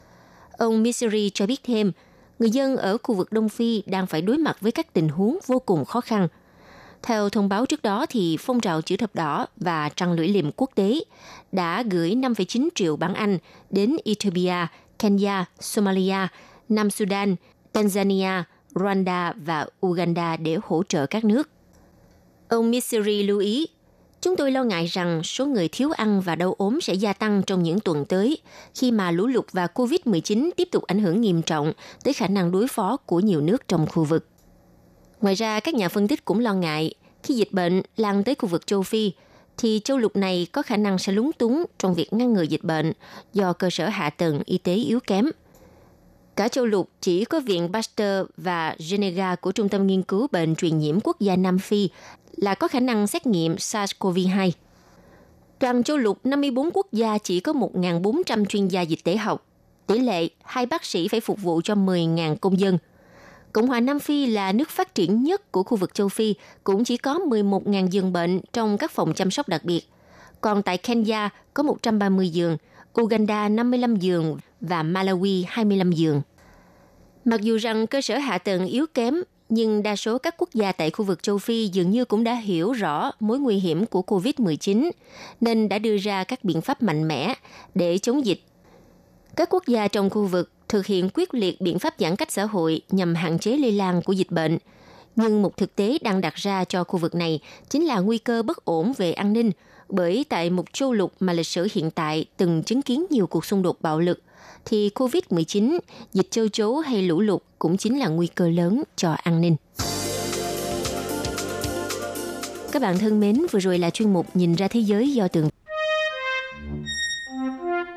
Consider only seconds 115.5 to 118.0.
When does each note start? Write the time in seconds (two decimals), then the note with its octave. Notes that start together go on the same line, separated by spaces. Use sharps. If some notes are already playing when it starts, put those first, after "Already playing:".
115.68 D#5
116.12 C5
116.54 D2
116.86 A#6
117.29 C4
117.60 F4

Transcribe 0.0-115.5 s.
Ông Missouri cho biết thêm, người dân ở khu vực Đông Phi đang phải đối mặt với các tình huống vô cùng khó khăn. Theo thông báo trước đó thì phong trào chữ thập đỏ và trăng lưỡi liềm quốc tế đã gửi 5,9 triệu bản Anh đến Ethiopia, Kenya, Somalia, Nam Sudan, Tanzania, Rwanda và Uganda để hỗ trợ các nước. Ông Missouri lưu ý, chúng tôi lo ngại rằng số người thiếu ăn và đau ốm sẽ gia tăng trong những tuần tới khi mà lũ lụt và COVID-19 tiếp tục ảnh hưởng nghiêm trọng tới khả năng đối phó của nhiều nước trong khu vực. Ngoài ra, các nhà phân tích cũng lo ngại khi dịch bệnh lan tới khu vực châu Phi, thì châu lục này có khả năng sẽ lúng túng trong việc ngăn ngừa dịch bệnh do cơ sở hạ tầng y tế yếu kém. Cả châu lục chỉ có viện Pasteur và Genega của Trung tâm Nghiên cứu Bệnh truyền nhiễm quốc gia Nam Phi là có khả năng xét nghiệm SARS-CoV-2. Toàn châu lục 54 quốc gia chỉ có 1.400 chuyên gia dịch tễ học. Tỷ lệ hai bác sĩ phải phục vụ cho 10.000 công dân. Cộng hòa Nam Phi là nước phát triển nhất của khu vực châu Phi, cũng chỉ có 11.000 giường bệnh trong các phòng chăm sóc đặc biệt. Còn tại Kenya có 130 giường, Uganda 55 giường và Malawi 25 giường. Mặc dù rằng cơ sở hạ tầng yếu kém, nhưng đa số các quốc gia tại khu vực châu Phi dường như cũng đã hiểu rõ mối nguy hiểm của COVID-19, nên đã đưa ra các biện pháp mạnh mẽ để chống dịch. Các quốc gia trong khu vực thực hiện quyết liệt biện pháp giãn cách xã hội nhằm hạn chế lây lan của dịch bệnh. Nhưng một thực tế đang đặt ra cho khu vực này chính là nguy cơ bất ổn về an ninh, bởi tại một châu lục mà lịch sử hiện tại từng chứng kiến nhiều cuộc xung đột bạo lực, thì COVID-19, dịch châu chấu hay lũ lụt cũng chính là nguy cơ lớn cho an ninh. Các bạn thân mến, vừa rồi là chuyên mục Nhìn ra thế giới do tường